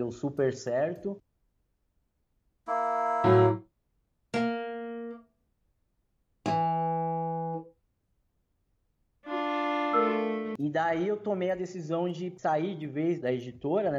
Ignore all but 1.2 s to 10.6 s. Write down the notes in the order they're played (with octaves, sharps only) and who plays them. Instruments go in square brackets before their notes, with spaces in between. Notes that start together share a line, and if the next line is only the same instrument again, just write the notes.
[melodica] A#3 E4
[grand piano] A2 F#3
[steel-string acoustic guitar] A#3
E3
[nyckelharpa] D4 F4
[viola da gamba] A3 [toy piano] A#4 E6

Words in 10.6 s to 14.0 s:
E daí eu tomei a decisão de sair de vez da editora, né?